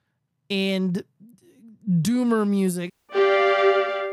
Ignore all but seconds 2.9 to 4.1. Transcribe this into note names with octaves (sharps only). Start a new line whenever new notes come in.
G4 D5 F5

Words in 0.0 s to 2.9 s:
and doomer music.